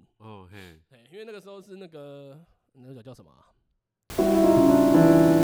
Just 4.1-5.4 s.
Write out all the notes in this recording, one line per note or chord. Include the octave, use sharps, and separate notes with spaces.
G3 E4 F#4
E4
D#4 F4
C#3
D4 E4
E3 D4 E4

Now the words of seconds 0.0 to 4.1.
哦嘿，因为那个时候是那个那个叫什么、啊，